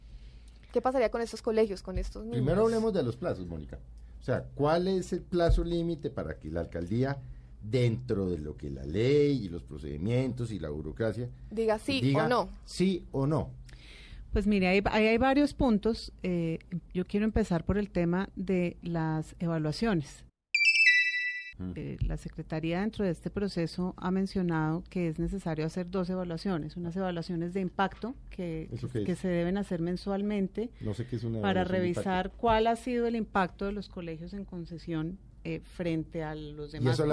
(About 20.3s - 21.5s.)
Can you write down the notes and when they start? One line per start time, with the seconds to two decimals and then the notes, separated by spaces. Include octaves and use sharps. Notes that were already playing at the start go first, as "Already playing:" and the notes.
20.54 D7
20.65 E7
20.76 E7
20.86 B6